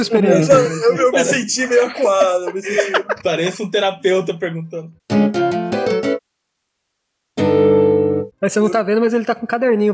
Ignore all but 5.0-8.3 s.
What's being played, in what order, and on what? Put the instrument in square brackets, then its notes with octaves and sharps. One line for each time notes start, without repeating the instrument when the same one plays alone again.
[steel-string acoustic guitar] F2 D3 G#3 C#4
C#3 F3 F4
F3 A3
B3 E4 G4 B4 C5 D5
F#3 A4
C#4 E4 A4 B4
G2 D3 D#4 A4 D5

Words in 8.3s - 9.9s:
Mas você não tá vendo, mas ele tá com um caderninho